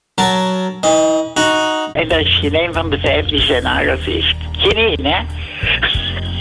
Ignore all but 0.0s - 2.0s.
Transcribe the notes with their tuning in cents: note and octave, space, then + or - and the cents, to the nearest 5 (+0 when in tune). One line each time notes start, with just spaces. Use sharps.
F#3 +10 A#4 +0 A5 +0
E3 -40 D#5 +10
D#4 +5 F#4 +0